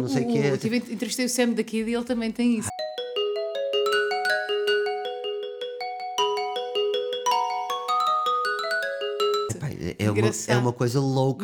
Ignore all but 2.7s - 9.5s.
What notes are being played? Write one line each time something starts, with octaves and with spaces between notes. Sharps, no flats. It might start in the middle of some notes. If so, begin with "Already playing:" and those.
Already playing: F#5
D#5
B4
G#4
E5
C#5
G#4
E6
G#4 F#6
F#5
F#6
D#5 G#6
G#4
G#4 F#6
F#5
B4
G#4
B4
B4
F#5
F#5
G#4 B5
F#5
B4
G#4
B4
B4
B5
F#5 A#5
F#5
B4 C#6
F#5 D#6
E6
D#5 D#6
B4 D#6
G#4 F#6
E5 E6
F#6
C#5 G#6
G#4
G#4 E6
E6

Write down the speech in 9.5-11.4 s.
Ai, pá, é, uma, é uma coisa louca.